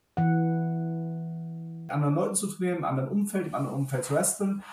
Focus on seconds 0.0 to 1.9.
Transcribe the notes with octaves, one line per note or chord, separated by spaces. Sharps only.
E3 F#5